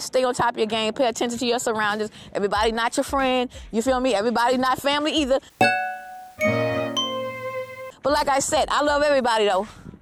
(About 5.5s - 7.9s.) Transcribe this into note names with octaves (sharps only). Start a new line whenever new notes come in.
F#5 F#6 G#6 E7
A#2 C#4 D#5 C#7
C5 C6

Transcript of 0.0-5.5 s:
Stay on top of your game. Pay attention to your surroundings. Everybody not your friend. You feel me? Everybody not family either.